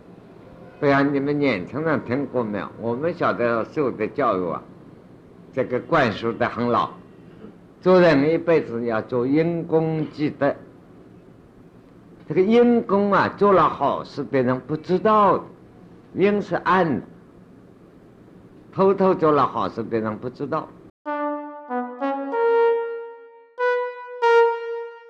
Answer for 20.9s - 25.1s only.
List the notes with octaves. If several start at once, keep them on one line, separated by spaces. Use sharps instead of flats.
D4
B3
C#4
A#4
B4
A#4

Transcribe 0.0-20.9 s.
不知道你们年轻人听过没有？我们晓得受的教育啊，这个灌输的很牢，做人一辈子要做因公积德。这个因公啊，做了好事，别人不知道，因是暗的，偷偷做了好事，别人不知道，